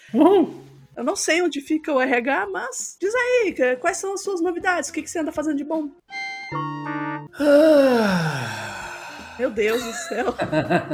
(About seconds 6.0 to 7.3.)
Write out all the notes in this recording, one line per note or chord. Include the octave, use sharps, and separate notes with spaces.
G5 C7
D3 E4 B4 A#5 C#6
D4 D#4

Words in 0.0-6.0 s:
Uhul. Eu não sei onde fica o RH, mas diz aí, quais são as suas novidades? O que, que você anda fazendo de bom?